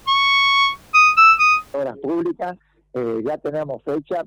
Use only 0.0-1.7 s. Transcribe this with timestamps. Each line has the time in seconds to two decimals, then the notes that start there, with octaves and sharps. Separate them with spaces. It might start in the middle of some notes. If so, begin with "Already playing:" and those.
0.08 C#6
0.95 D#6
1.17 E6
1.39 D#6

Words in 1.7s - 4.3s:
Obras Públicas, eh, ya tenemos fecha,